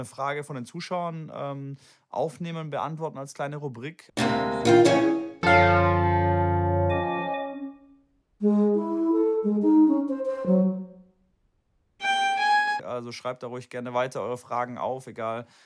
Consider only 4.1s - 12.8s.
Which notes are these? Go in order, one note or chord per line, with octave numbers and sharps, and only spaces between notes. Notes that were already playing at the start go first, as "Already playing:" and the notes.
D2 C3 G#3 A#3
D#3 F4 G5
E3 C#4 G#4 C#5
F#2 D3 F3 C#4 A4 F5
D#5 G#5 D6
G#3
E4
A4
G#3
D#4
C#4
C5
C5
F#3
G5
G#5